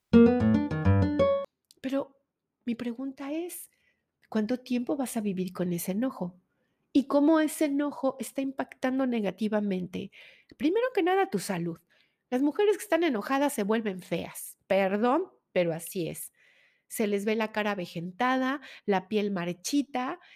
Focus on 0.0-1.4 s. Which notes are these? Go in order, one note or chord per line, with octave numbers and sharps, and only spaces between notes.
A#3
B3
A2
D4
D#3
G2
D4
C#5